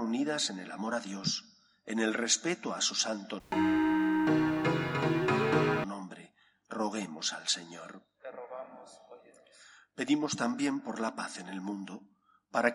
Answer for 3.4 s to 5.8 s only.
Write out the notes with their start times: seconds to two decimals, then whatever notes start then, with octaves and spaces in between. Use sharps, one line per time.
3.52 F#2 D#4
4.27 B2 D#3
4.65 C#3 E3
4.95 C#3
5.02 B2 D#3 E4
5.21 F#4
5.28 A2 C#3
5.41 A4
5.52 B2 D#3
5.59 G#4